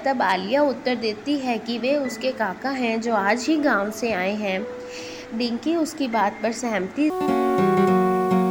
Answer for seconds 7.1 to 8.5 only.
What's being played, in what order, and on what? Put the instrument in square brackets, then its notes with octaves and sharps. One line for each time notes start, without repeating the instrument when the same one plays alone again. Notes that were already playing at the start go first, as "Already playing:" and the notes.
Already playing: [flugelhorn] F#4
[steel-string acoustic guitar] D4
A#3 C#4
E3 G3
G3
F#3 A#3
F#3 A#3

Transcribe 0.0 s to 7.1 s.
तब आलिया उत्तर देती है कि वे उसके काका हैं जो आज ही गाँव से आए हैं। डिंकी उसकी बात पर सहमति